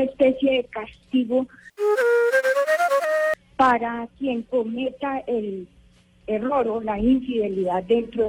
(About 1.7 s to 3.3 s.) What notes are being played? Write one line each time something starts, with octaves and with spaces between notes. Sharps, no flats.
G#4
C5
A#4
C5
C5
C#5
D#5
F5
C#5
F5
D#5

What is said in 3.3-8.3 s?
para quien cometa el error o la infidelidad dentro